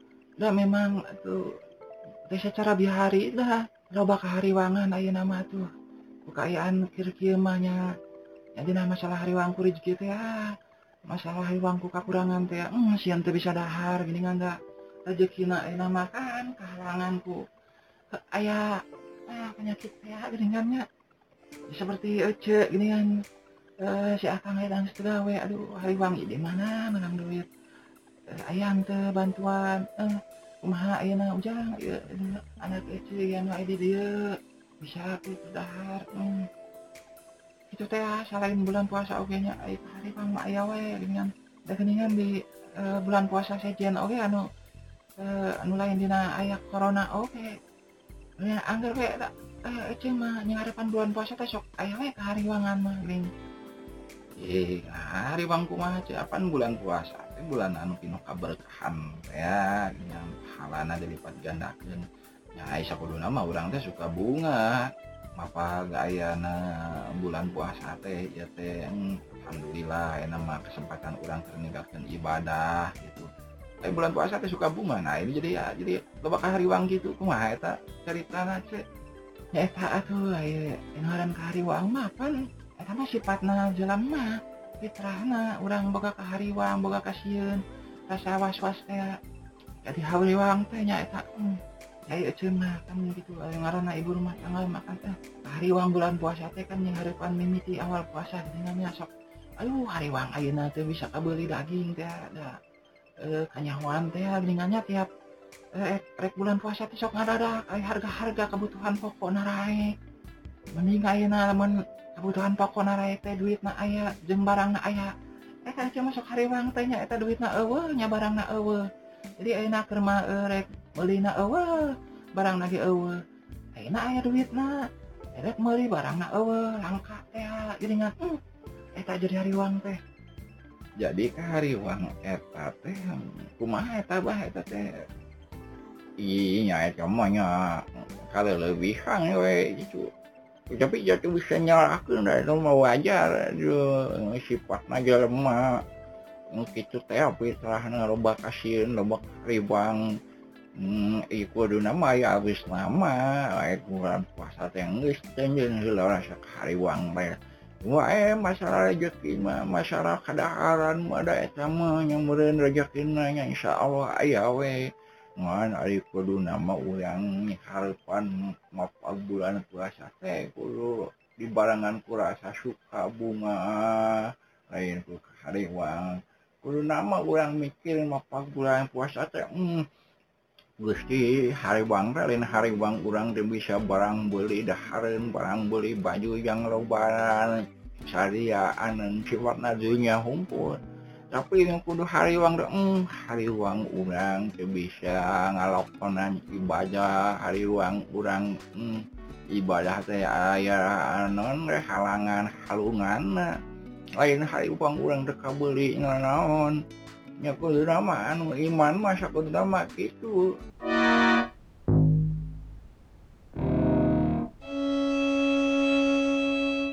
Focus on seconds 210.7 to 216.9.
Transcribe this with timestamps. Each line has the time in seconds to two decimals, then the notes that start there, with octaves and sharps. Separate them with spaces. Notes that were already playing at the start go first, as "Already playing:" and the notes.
210.82 A#3 E4 F#4 D5 D#5
211.88 G#1
213.56 D#1 C3 D#4
214.65 C#4 E5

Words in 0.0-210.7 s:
Dah memang tuh secara bihari dah loba kehariwangan ayo nama tuh kekayaan kirkimanya jadi nama masalah hariwangku rezeki teh ya masalah hariwangku kekurangan teh ah, hmm, sian teh bisa dahar gini kan nggak rezeki na nama kan kehalanganku ayah ayah ah, penyakit teh geringannya seperti oce gini kan uh, si Akang Hedang segawe aduh hari wangi di mana menang duit uh, ayam ke bantuan eh kumaha ayeuna ujang ya, ya, anak Ece yang lain di dia bisa gitu dahar hmm. itu teh selain bulan puasa oke nya hari pang mak ayah we dengan da geningan di uh, bulan puasa sejen oke anu uh, anu lain dina aya corona oke okay. ya anggar eh itu mah nyengarapan bulan puasa teh sok aya we kahariwangan mah geuning eh iya, hari bangku mah apa bulan puasa teh bulan anu pinu kaberkahan ya yang halana dilipat gandakeun nya ai sakuduna nama orang teh suka bunga mapa na bulan puasa teh ya teh alhamdulillah enak mah kesempatan orang terninggalkan ibadah gitu tapi bulan puasa teh suka bunga nah ini jadi ya jadi hari kahariwang gitu kumaha eta cerita cek Eh, sifatlama fitrahna orang Bohariwang Boga kasih rasawa-wasnya jadiwangnya cuma ibu rumah tanggal makanya eh. hari uwang bulan puasapan militi awal puasa dengannyaok lalu hari bisa beli daging ya eh, kanyawan ringannya tiap Eh, rek bulan puasasokra harga-harga kebutuhan pokon narai meninggal kebutuhan pokon narai teh duit aya jembarang aya eh, masuk hariwang duitnya barang jadi enak eh, barang lagi enak aya duit barang jadi hmm, tak jadi hari uang teh jadi uwang Iya, semuanya kalau lebih hang we itu Tapi jatuh bisa nyalakan dan itu mau wajar aduh sifatnya aja lemah. Gitu teh tapi telah ngerubah kasih ngerubah ribang. Hmm, iku adu nama ya habis nama, iku bulan puasa yang geus tenjen heula rasa kariwang bae. Wah, eh masalah rezeki mah masalah kedaharan mah ada eta mah nyambureun rezekina nya insyaallah ayah weh, du ulang bulan puasa di barangan kurasa suka bunga nama kurang mikir bulan puasa hmm, Gusti Har Bang ralin Har Bang kurang de bisa barang belidah barang beli baju yang robbaran syariaan siwa nanya humput hari u hmm, hari uang urang bisa ngalokonan ibadah hari uang urang hmm, ibadah saya halangan halungan lain hari upang urang deka belion Iman masa pertama itu